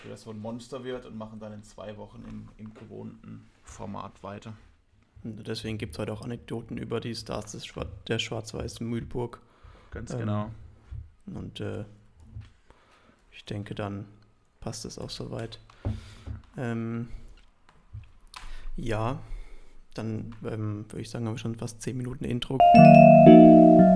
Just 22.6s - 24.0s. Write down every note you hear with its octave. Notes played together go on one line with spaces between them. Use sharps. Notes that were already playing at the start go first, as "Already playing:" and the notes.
Already playing: D#5 F5
D#3 F#3 A#3 E5
D#5
E5
F3 A#3 D#4 F#4
F#3